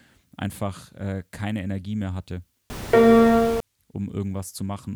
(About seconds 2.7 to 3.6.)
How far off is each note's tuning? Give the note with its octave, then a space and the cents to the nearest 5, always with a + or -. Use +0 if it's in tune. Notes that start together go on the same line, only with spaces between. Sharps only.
A#3 -30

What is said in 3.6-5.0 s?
um irgendwas zu machen.